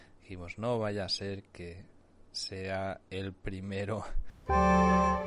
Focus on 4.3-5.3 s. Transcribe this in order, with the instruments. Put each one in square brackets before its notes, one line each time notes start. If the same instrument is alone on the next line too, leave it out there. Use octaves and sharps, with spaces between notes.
[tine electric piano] D2 G4 G5 [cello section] F#3 A4 D5 [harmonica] C5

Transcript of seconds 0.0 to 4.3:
dijimos, no vaya a ser que sea el primero,